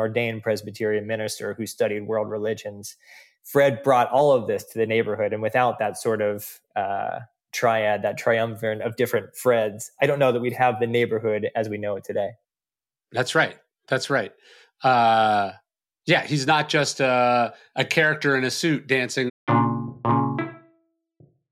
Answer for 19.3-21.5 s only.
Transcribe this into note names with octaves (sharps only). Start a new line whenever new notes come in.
A#2 C#3 D4 G5
A#2 C#3
E4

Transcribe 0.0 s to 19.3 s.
ordained Presbyterian minister who studied world religions. Fred brought all of this to the neighborhood, and without that sort of uh, triad, that triumvirate of different Freds, I don't know that we'd have the neighborhood as we know it today. That's right. That's right. Uh, yeah, he's not just a, a character in a suit dancing